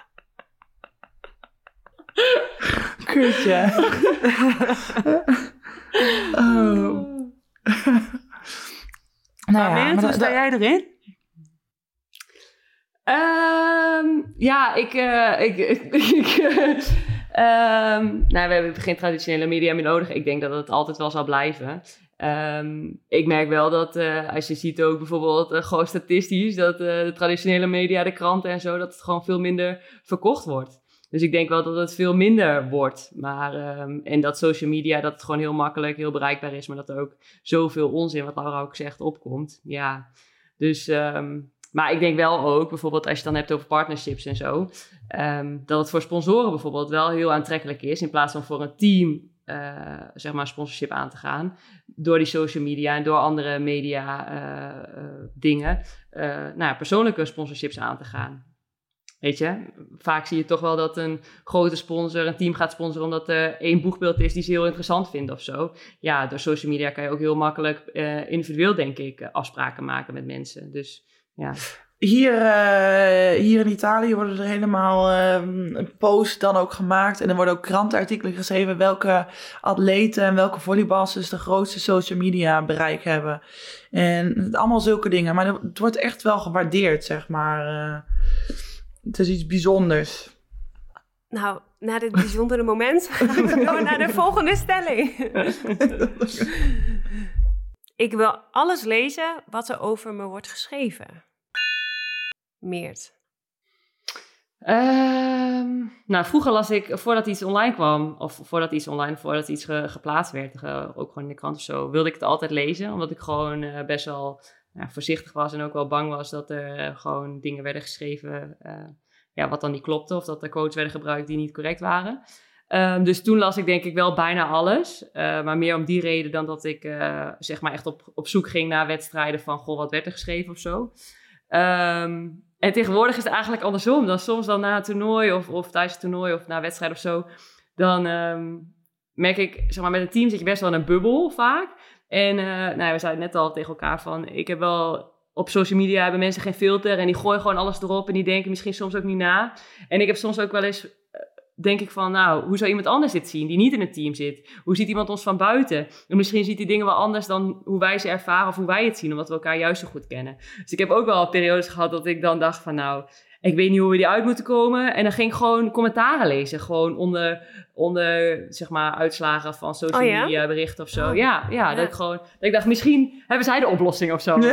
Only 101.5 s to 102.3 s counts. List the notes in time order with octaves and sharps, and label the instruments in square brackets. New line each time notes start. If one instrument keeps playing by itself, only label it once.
[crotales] F#6 G#6 A6 D#7 F7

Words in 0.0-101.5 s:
Kutje. oh. nou Maar Merit, hoe dat- sta jij erin? Ehm, ja, ik. eh, ik, ik, eh, ehm, nou, we hebben geen traditionele media meer nodig. Ik denk dat het altijd wel zal blijven. Ehm, ik merk wel dat eh, als je ziet ook bijvoorbeeld eh, gewoon statistisch dat eh, de traditionele media, de kranten en zo, dat het gewoon veel minder verkocht wordt. Dus ik denk wel dat het veel minder wordt. Maar, ehm, en dat social media, dat het gewoon heel makkelijk, heel bereikbaar is, maar dat er ook zoveel onzin, wat Laura ook zegt, opkomt. Ja, dus, ehm, maar ik denk wel ook, bijvoorbeeld als je het dan hebt over partnerships en zo, ehm, dat het voor sponsoren bijvoorbeeld wel heel aantrekkelijk is, in plaats van voor een team, eh, zeg maar, sponsorship aan te gaan, door die social media en door andere media eh, eh, dingen, nou persoonlijke sponsorships aan te gaan. Weet je, vaak zie je toch wel dat een grote sponsor een team gaat sponsoren omdat er één boegbeeld is die ze heel interessant vinden of zo. Ja, door social media kan je ook heel makkelijk eh, individueel, denk ik, eh, afspraken maken met mensen. Dus ja. Hier, eh, hier in Italië worden er helemaal ehm posts dan ook gemaakt. En er worden ook krantenartikelen geschreven welke atleten en welke volleyballers dus de grootste social media bereik hebben. En allemaal zulke dingen. Maar het wordt echt wel gewaardeerd, zeg maar. Het is iets bijzonders. Nou, na dit bijzondere moment gaan we door naar de volgende stelling. ik wil alles lezen wat er over me wordt geschreven.